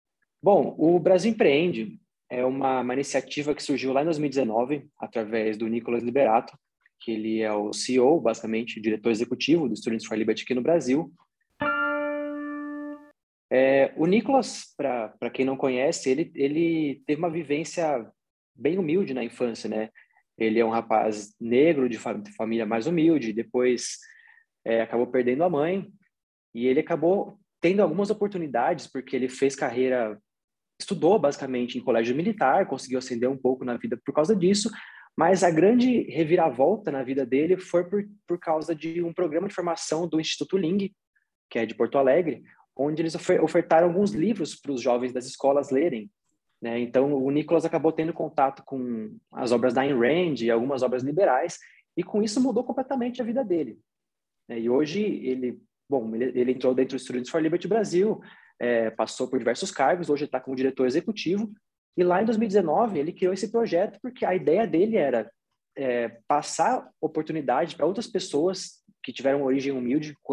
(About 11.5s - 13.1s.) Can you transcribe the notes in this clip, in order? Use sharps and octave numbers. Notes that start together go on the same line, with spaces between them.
D4 D5 F6